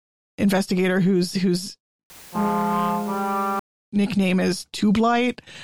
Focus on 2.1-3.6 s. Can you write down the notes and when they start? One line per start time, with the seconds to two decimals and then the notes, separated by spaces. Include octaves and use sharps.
2.34 F3 G#3
3.07 G3